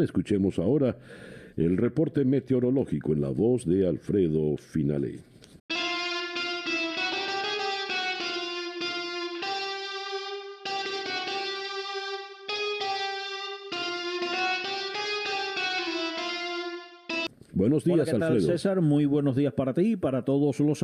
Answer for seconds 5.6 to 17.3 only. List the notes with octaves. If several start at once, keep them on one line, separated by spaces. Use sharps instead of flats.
E4
F4
F4
E4
F#4
G4
G4
G#4
G4
F#4
F4
F4
G4
G4
G4
F#4
G4
G#4
G4
F4
F4
F#4
G4
G#4
G4
F#4
F4
E4
F4
E4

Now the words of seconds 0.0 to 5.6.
Escuchemos ahora el reporte meteorológico en la voz de Alfredo Finale.